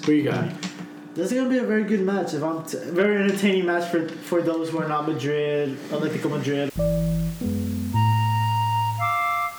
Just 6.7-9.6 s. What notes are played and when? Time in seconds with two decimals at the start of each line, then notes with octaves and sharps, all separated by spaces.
6.76 G1 E3 D5
7.41 F#2 G#3 B3
7.94 A2 A#5
9.00 F5 D6 E6